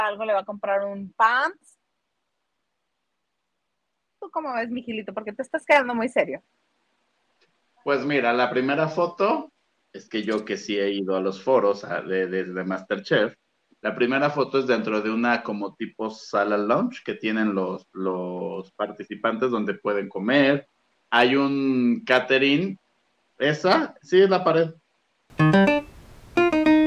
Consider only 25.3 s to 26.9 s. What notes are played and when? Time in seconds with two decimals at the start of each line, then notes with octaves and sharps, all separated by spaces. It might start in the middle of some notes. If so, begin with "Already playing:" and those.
25.39 D#3
25.53 G3
25.67 D4
26.37 F4
26.53 D#4
26.66 D#4